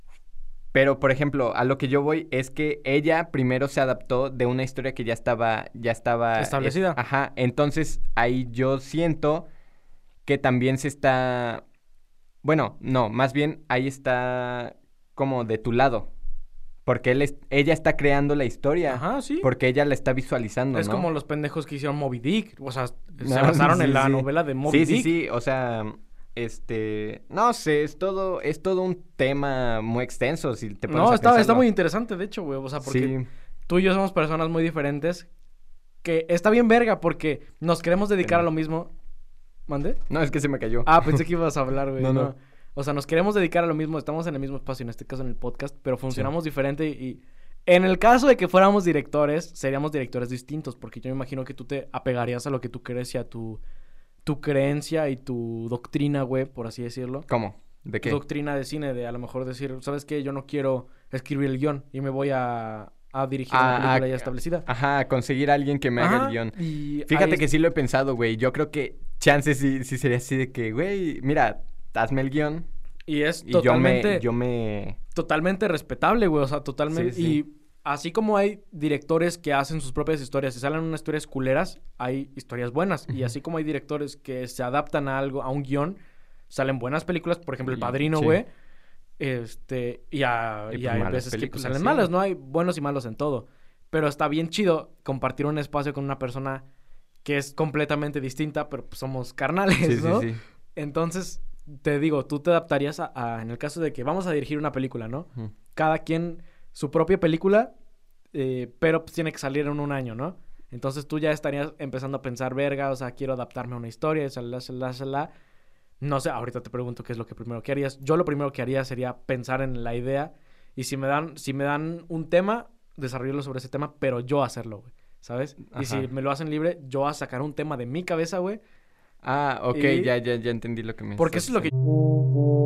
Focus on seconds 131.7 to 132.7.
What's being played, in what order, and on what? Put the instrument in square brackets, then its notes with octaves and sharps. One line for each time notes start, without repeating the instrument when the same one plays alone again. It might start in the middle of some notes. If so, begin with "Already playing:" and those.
Already playing: [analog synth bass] C3
[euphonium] D#3
D3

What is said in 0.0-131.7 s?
Pero por ejemplo, a lo que yo voy es que ella primero se adaptó de una historia que ya estaba ya estaba es- Establecida. ajá, entonces ahí yo siento que también se está bueno, no, más bien ahí está como de tu lado. Porque él es- ella está creando la historia. Ajá, sí. Porque ella la está visualizando, Es ¿no? como los pendejos que hicieron Moby Dick. O sea, se No, basaron sí, en la sí. novela de Moby Sí, Dick. sí, sí, o sea, este, no sé, es todo, es todo un tema muy extenso, si te No, está, está muy interesante, de hecho, güey. O sea, porque Sí, tú y yo somos personas muy diferentes. Que está bien verga porque nos queremos dedicar a lo mismo. ¿Mande? no, es que se me cayó. Ah, pensé que ibas a hablar, güey. No, No, no. O sea, nos queremos dedicar a lo mismo. Estamos en el mismo espacio, en este caso en el podcast, pero funcionamos diferente y... En el caso de que fuéramos directores, seríamos directores distintos, porque yo me imagino que tú te apegarías a lo que tú crees y a tu, tu creencia y tu doctrina, güey, por así decirlo. ¿Cómo? ¿De qué? doctrina de cine, de a lo mejor decir, ¿sabes qué? Yo no quiero escribir el guion y me voy a, a dirigir una Ah, película ah, ya establecida. Ajá, conseguir a alguien que me haga el guion. y Fíjate que es- sí lo he pensado, güey. Yo creo que chances sí, sí sería así de que, güey, mira, hazme el guion Y es y totalmente, yo me, yo me... totalmente respetable, güey. O sea, totalmente. Sí, sí. Y así como hay directores que hacen sus propias historias y salen unas historias culeras, hay historias buenas. Y así como hay directores que se adaptan a algo, a un guion, salen buenas películas. Por ejemplo, El Padrino, sí. güey. Este, y, a- Y y pues hay veces que pues, salen sí. malas, ¿no? Hay buenos y malos en todo. Pero está bien chido compartir un espacio con una persona que es completamente distinta, pero pues, somos carnales, Sí, ¿no? sí, sí. Entonces, te digo, tú te adaptarías a, a- en el caso de que vamos a dirigir una película, ¿no? Cada quien su propia película, eh, pero pues tiene que salir en un año, ¿no? Entonces tú ya estarías empezando a pensar, verga, o sea, quiero adaptarme a una historia, shalala, shalala, shalala. No sé, ahorita te pregunto qué es lo que primero que harías. Yo lo primero que haría sería pensar en la idea y si me dan, si me dan un tema, desarrollarlo sobre ese tema, pero yo hacerlo, güey. ¿Sabes? Y si Ajá. me lo hacen libre, yo a sacar un tema de mi cabeza, güey, Ah, ok, Y- ya, ya, ya entendí lo que me Porque eso es lo que